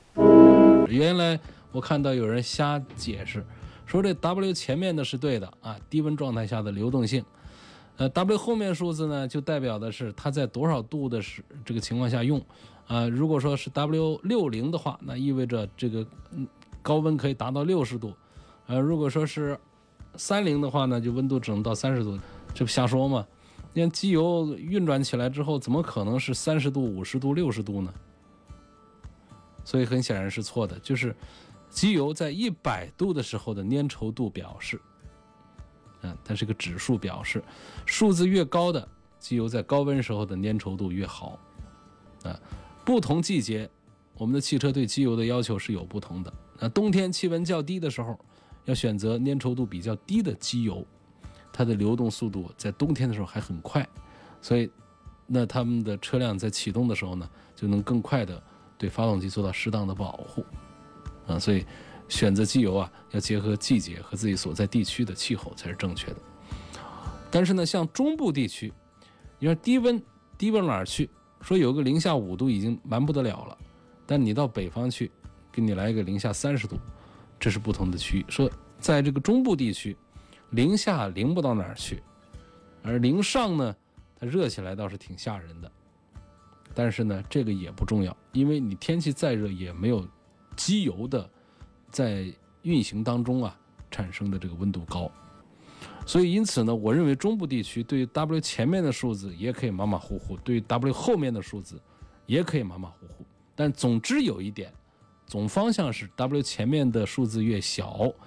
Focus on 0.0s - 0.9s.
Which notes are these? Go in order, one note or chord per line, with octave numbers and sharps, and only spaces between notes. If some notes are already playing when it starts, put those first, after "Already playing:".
C2 G#3 E4